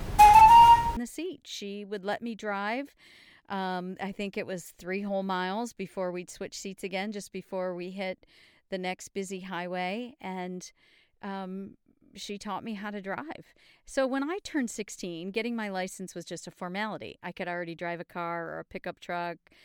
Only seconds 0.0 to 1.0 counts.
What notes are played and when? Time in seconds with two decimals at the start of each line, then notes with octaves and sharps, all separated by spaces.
0.19 G#5
0.34 A5
0.49 A#5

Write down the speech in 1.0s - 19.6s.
the seat. She would let me drive um, i think it was three whole miles before we'd switch seats again just before we hit the next busy highway. And um, she taught me how to drive. So when I turned 16, getting my license was just a formality. I could already drive a car or a pickup truck.